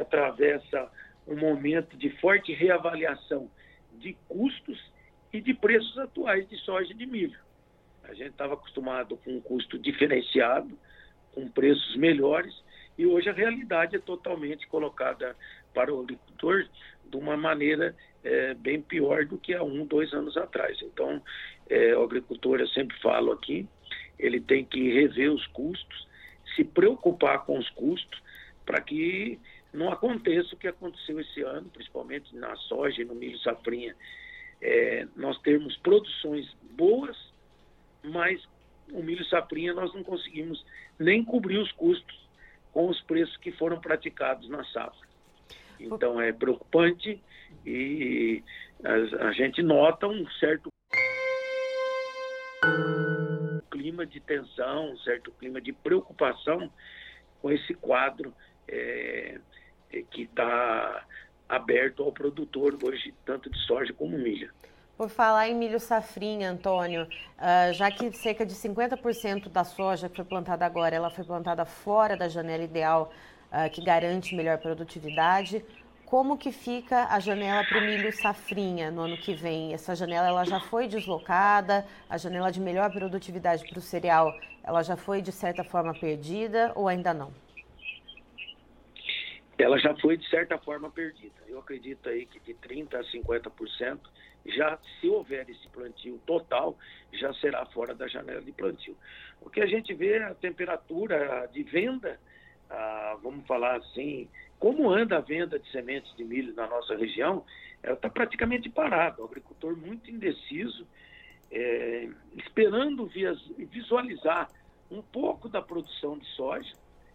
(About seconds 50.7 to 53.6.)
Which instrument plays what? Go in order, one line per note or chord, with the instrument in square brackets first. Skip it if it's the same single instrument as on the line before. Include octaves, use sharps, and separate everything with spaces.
[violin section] C5 [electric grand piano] C7 C#7
[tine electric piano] D#3 E3 A4 [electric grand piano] F#6